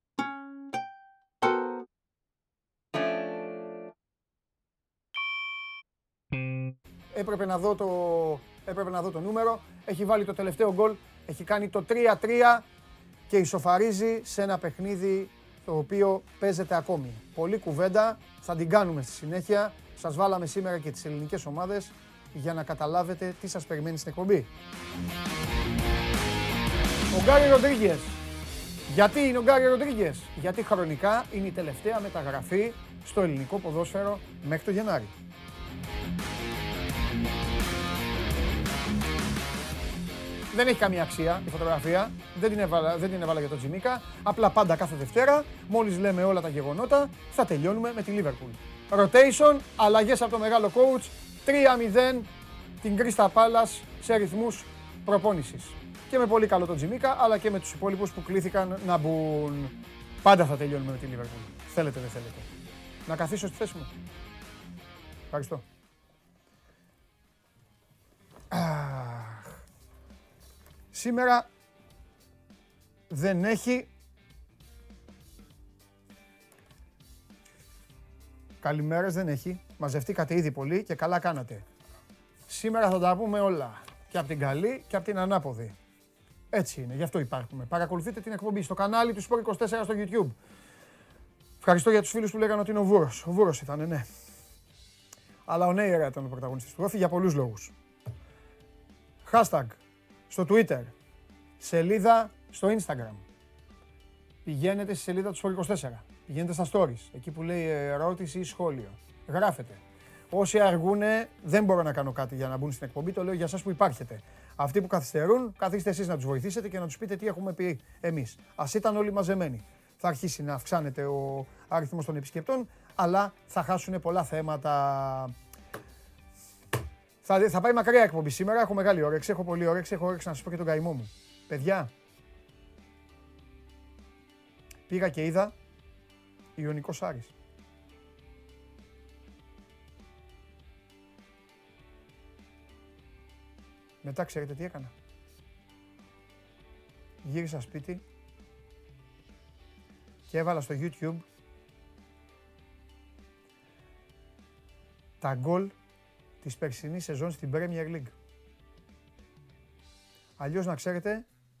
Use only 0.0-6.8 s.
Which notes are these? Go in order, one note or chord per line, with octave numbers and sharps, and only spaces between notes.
C#4
G5
B3 F#4 A4 A#4 C5 G5
F3 A3 C#4 D4
C#6 D7 G7
C3